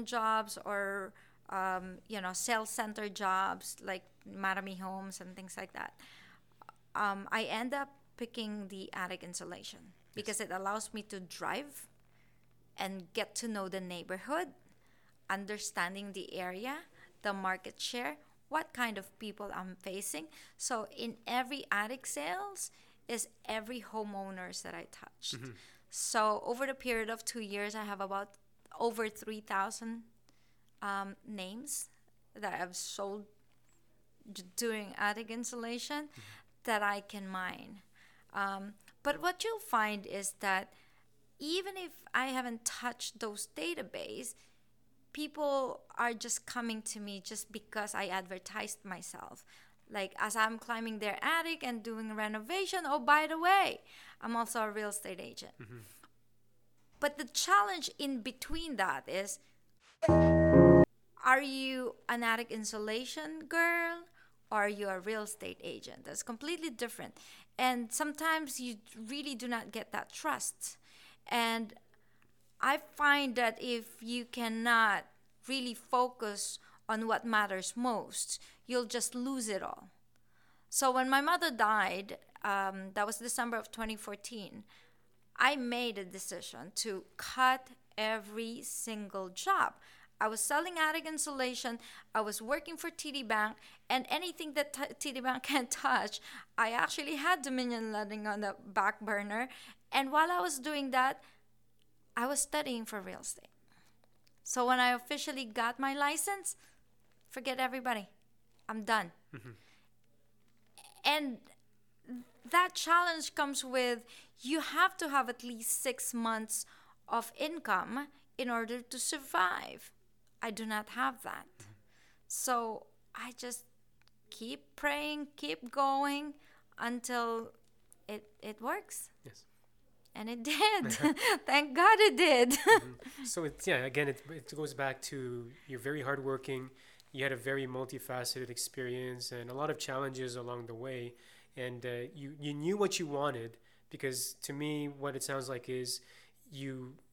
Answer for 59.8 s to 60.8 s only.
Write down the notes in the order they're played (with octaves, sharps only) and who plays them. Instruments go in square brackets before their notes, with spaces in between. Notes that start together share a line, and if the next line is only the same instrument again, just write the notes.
[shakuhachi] E5
[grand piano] E2 [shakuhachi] D#5
[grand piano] C#3 F3